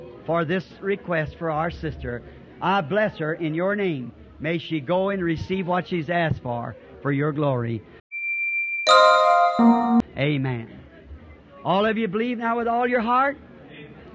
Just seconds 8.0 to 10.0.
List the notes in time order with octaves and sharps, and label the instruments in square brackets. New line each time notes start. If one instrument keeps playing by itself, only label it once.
[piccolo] D7
[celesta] C5 C6 [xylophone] D#5 D#6 F6 [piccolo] F5
[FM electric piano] A#3 [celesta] F#5 A#5 D6